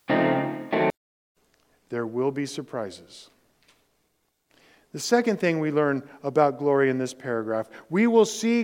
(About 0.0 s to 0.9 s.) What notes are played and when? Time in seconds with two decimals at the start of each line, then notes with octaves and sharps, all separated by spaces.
0.10 C#3 F3 A3 C4 D#4
0.73 D#3 F#3 A3 C4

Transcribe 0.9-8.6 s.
There will be surprises. The second thing we learn about glory in this paragraph, we will see